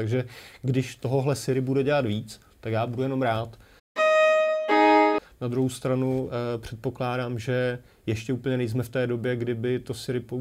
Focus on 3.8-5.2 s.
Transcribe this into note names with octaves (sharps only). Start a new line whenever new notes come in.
D#5
D#4 G#4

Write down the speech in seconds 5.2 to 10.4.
Na druhou stranu eh, předpokládám, že ještě úplně nejsme v té době, kdyby to Siri